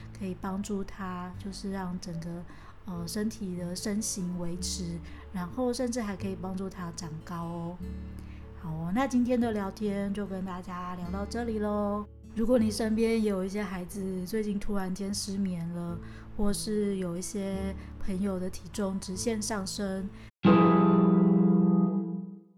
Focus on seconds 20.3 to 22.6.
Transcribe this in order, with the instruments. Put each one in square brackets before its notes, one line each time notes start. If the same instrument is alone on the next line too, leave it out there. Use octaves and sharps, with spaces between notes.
[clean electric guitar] F3 G3 E4 G#4 A4 B4